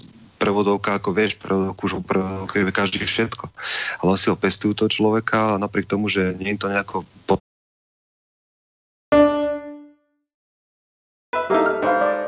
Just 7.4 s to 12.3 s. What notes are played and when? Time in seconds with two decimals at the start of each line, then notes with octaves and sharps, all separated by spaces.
9.12 D4
11.33 B4 E5
11.50 A#3 D#4 G4 A4 E5
11.66 F6
11.82 G#2 B4 C5 F5
12.01 D5